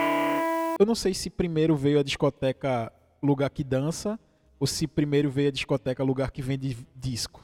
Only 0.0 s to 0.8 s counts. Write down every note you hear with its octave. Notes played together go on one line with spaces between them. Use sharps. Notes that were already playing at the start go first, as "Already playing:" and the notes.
Already playing: D3 E4